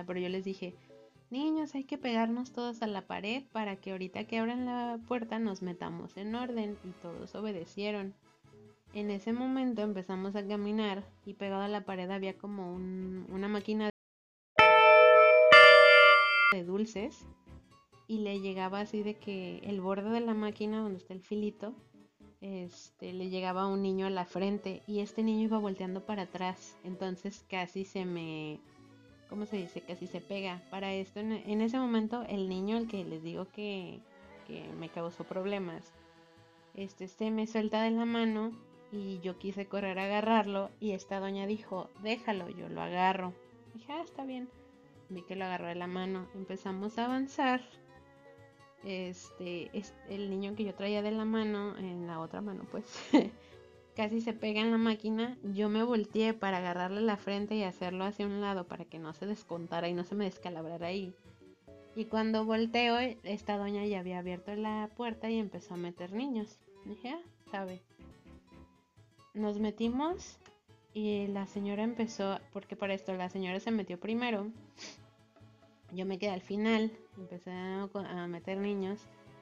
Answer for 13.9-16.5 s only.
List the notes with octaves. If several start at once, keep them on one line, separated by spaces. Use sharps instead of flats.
A4 B4 D#5 D7
D5 D6 F6 C7